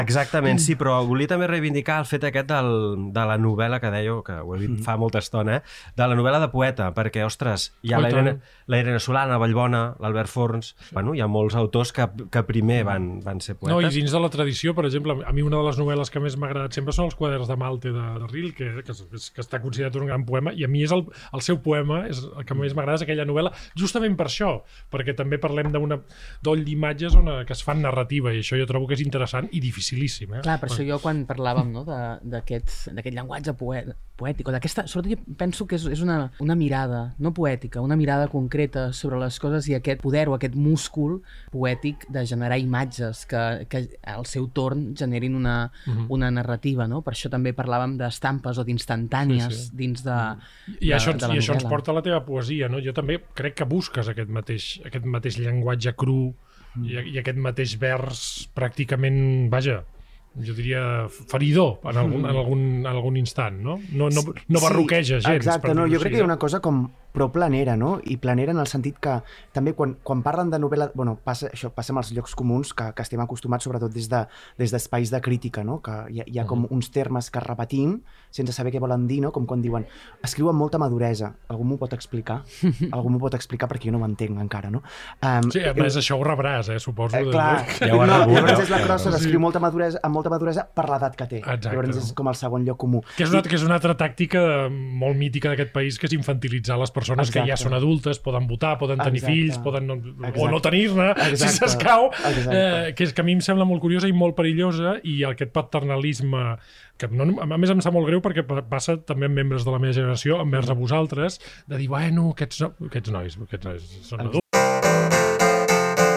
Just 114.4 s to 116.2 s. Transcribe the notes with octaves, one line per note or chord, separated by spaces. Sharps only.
C2 C3 G3 C4
A1 G2 G3 C4
F2 C3 A3 C4 F4
A2 F3 C4 F4
C3 F3 C4 A4
D3 F3 C4